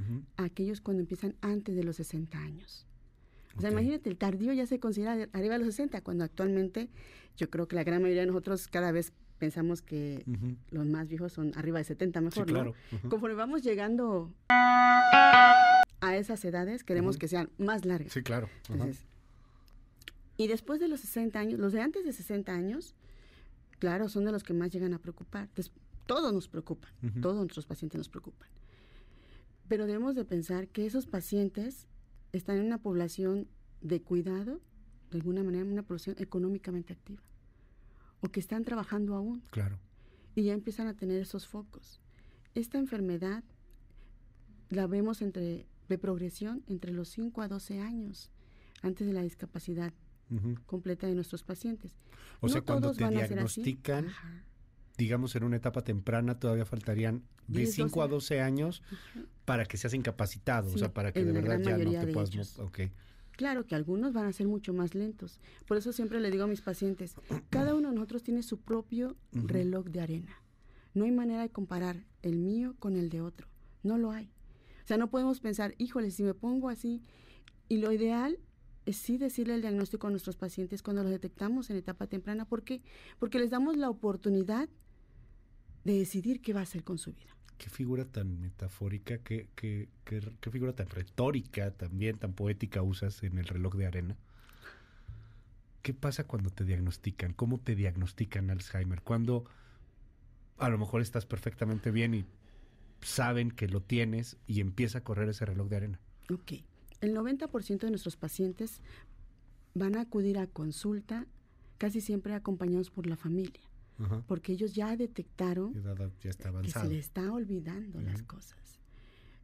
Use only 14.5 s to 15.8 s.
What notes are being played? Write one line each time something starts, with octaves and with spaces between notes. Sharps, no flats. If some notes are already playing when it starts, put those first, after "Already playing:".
Already playing: B3 F#5
C#4
B3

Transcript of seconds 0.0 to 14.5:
aquellos cuando empiezan antes de los 60 años. O sea, imagínate, el tardío ya se considera arriba de los 60, cuando actualmente yo creo que la gran mayoría de nosotros cada vez pensamos que los más viejos son arriba de 70 mejor, sí, claro. ¿no? Conforme vamos llegando